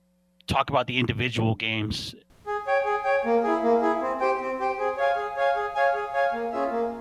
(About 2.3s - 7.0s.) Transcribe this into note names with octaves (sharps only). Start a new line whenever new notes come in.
G#4
C#5 G5
G#4
C#5 G5
A#3
E4 G#4
A#3
E4 G#4
C4
G4 C5 G5
C4
G4 C5 G5
G#4
C#5 F5 G#5
G#4
C#5 F5 G#5
G#4
C#5 F5 G#5
G#4
C#5 F5 G#5
A#3
C#4 F4 G#4 E5
A#3